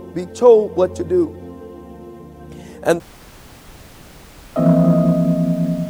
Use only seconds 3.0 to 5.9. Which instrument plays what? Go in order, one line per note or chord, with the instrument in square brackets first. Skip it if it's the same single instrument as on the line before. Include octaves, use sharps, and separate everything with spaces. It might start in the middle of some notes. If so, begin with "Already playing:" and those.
[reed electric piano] E3 F3 A#3 C4 D#5 E5